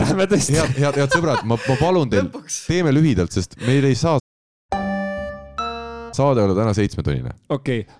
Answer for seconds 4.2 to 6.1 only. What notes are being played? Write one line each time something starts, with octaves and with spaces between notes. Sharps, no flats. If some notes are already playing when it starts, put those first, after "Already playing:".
G3 D4 D5 G5
C#2
A#3 E6